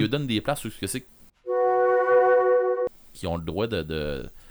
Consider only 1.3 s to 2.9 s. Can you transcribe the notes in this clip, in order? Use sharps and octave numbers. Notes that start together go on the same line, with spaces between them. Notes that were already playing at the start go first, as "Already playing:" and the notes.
F#4 B4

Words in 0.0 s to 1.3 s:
lui donne des places où ce que c'est